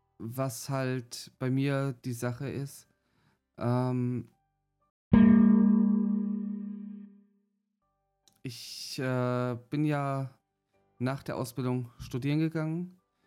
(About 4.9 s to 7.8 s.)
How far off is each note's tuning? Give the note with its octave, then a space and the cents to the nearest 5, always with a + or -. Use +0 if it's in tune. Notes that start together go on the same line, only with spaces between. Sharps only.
G3 +40 A#3 -20